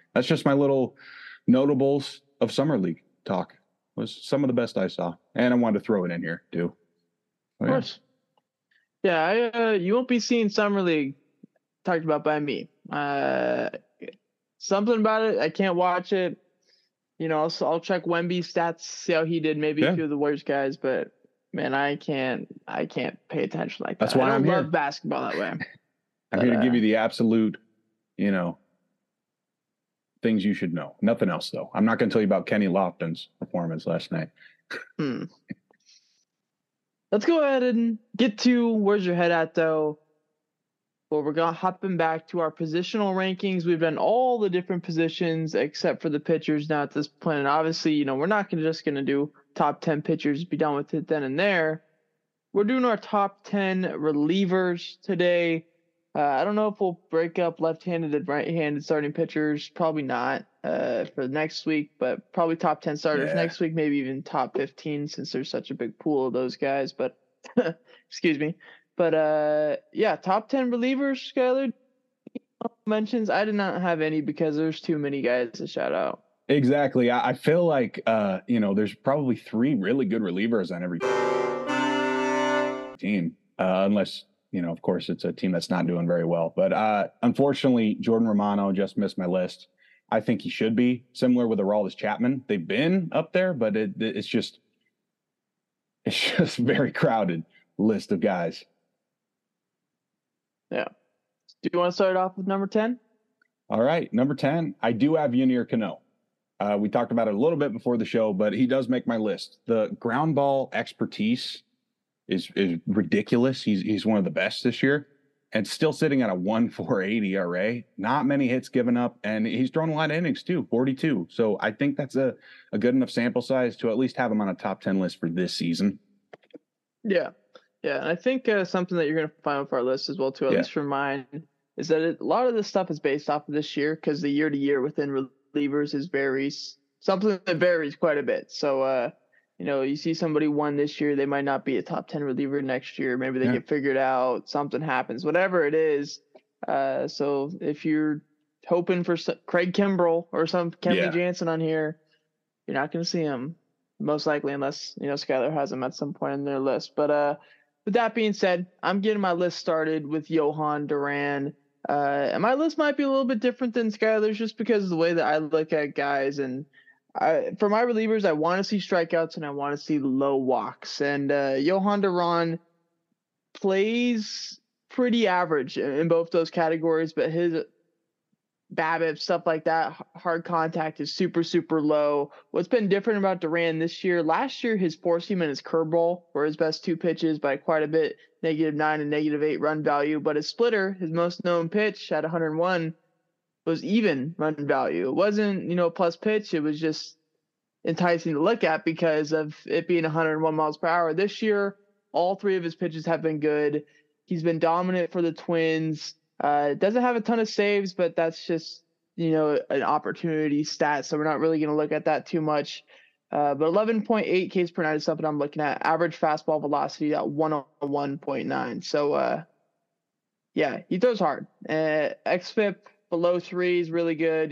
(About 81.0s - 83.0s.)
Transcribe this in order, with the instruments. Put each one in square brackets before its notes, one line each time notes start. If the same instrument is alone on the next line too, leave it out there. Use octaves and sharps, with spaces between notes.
[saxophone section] F#2 B2 D3 C4 G4 C5
C3 D4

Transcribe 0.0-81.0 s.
That's just my little notables of summer league talk. Was some of the best I saw, and I wanted to throw it in here too. Oh, of course. Yeah, I, uh, you won't be seeing summer league talked about by me. Uh, something about it. I can't watch it. You know, I'll, I'll check Wemby's stats, see how he did. Maybe yeah. a few of the Warriors guys, but man, I can't. I can't pay attention like that. That's why I am love here. basketball that way. I'm but, here to uh, give you the absolute, you know, things you should know. Nothing else though. I'm not going to tell you about Kenny Lofton's performance last night. hmm. Let's go ahead and get to where's your head at though. Well, we're going to hopping back to our positional rankings. We've done all the different positions except for the pitchers now at this point. And obviously, you know, we're not gonna, just going to do top 10 pitchers, be done with it then and there. We're doing our top 10 relievers today. Uh, I don't know if we'll break up left handed and right handed starting pitchers. Probably not uh, for next week, but probably top 10 starters yeah. next week, maybe even top 15 since there's such a big pool of those guys. But excuse me. But uh, yeah, top ten relievers, Skyler mentions. I did not have any because there's too many guys to shout out. Exactly. I, I feel like uh, you know, there's probably three really good relievers on every